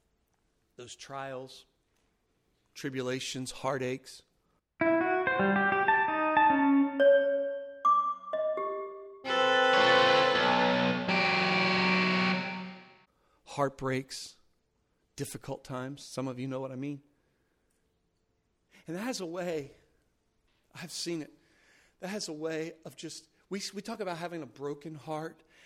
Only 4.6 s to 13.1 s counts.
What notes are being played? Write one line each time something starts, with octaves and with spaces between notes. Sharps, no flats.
E4
F#4
C5
G3
G4
G4
A5
D#4
A5
C#4
C#5
D6
D#5
G4
C4 A4 B4
F4 C#5
B1
F#3 G4